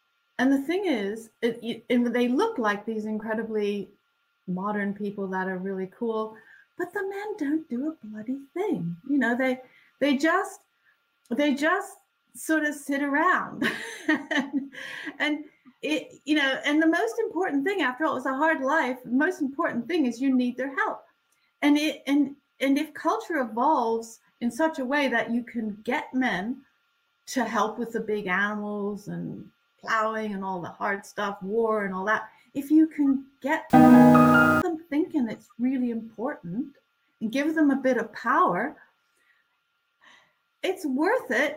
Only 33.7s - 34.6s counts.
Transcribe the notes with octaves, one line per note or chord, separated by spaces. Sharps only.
D#3 B3 D#4 G5
G#5
D#6
F6